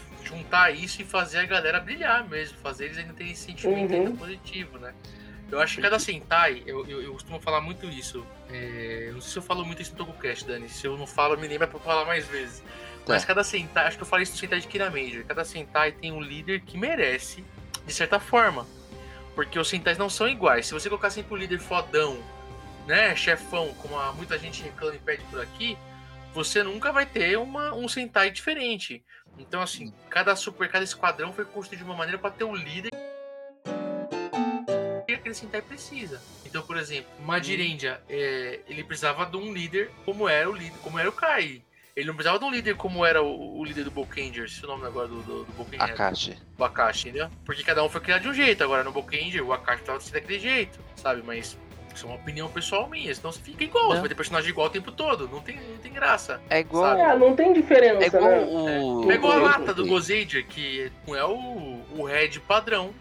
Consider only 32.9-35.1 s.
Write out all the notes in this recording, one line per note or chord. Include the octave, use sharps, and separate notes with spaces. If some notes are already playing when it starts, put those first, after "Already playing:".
C#4
E3 F#3 G#3 B3 C#4 D4
F2 D#4 F4 A4 A5
A#3 B3 A4 F#5 G5 A5
A2 E3 A#3 F4 G4 D5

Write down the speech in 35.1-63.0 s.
que aquele Sentai precisa. Então, por exemplo, Madirendia, é, ele precisava de um líder como era o líder, como era o Kai. Ele não precisava de um líder como era o, o líder do Bokanger, se o nome agora do, do, do Bokanger. Akashi. O Akashi, entendeu? Porque cada um foi criado de um jeito. Agora no Bokanger, o Akashi tava sendo daquele jeito, sabe? Mas isso é uma opinião pessoal minha. Senão você fica igual, Não. você vai ter personagem igual o tempo todo. Não tem, não tem graça. É igual. Sabe? É, não tem diferença, É igual né? o. É igual a lata do. Gozager, que não é o, o head padrão.